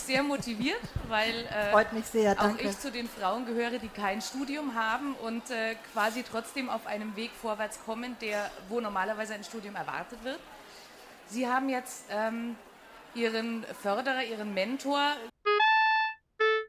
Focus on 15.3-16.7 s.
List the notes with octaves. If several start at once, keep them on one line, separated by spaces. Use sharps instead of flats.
G#4
A5
A4